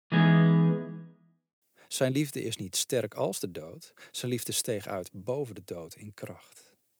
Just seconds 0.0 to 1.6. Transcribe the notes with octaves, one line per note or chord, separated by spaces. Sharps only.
E3 G#3 B3 D#4 G#4